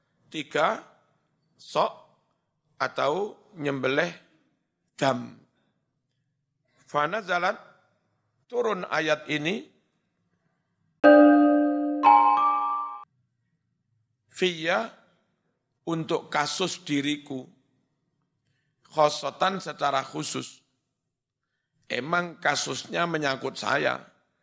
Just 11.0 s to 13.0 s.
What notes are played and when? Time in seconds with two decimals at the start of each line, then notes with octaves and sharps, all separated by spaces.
11.04 D4 C5 D5 F5 D#6 G6
12.03 G#5 A#5 C6
12.37 D6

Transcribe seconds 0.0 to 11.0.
tiga sok atau nyembelih dam. Fana zalat turun ayat ini